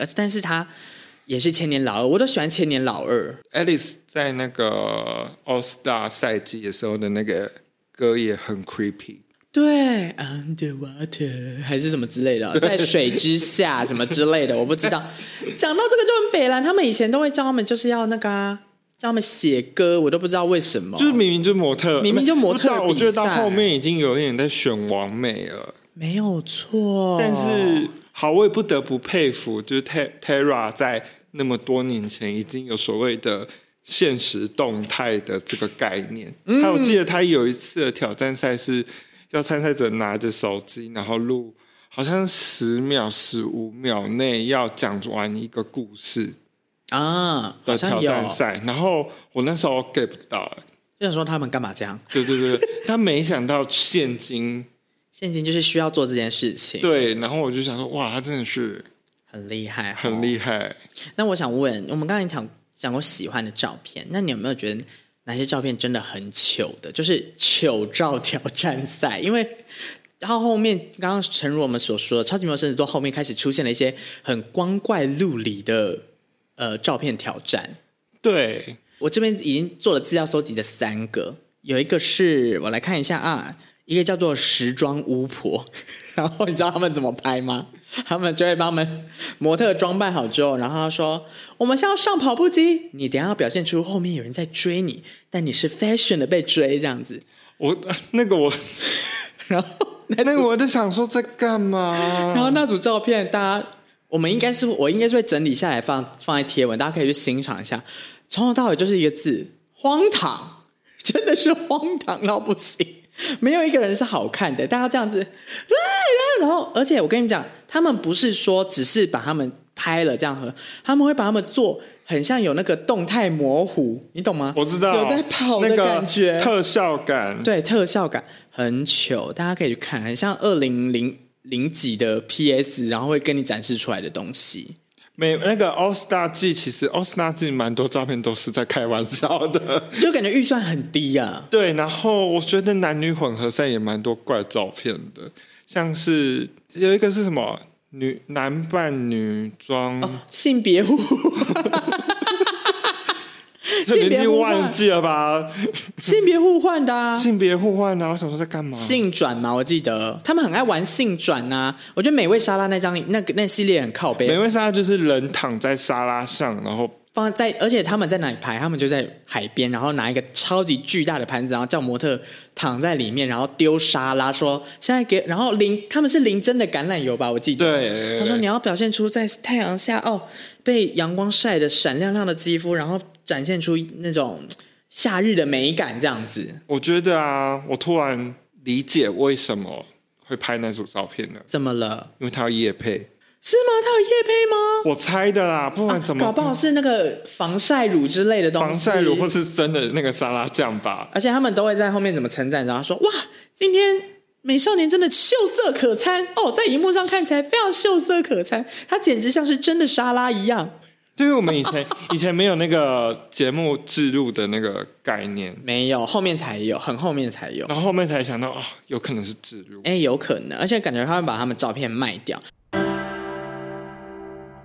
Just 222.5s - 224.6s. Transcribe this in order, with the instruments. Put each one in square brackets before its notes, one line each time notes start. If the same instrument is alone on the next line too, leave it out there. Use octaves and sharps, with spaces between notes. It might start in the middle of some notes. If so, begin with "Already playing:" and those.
[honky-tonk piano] C#2 G3 E4 G6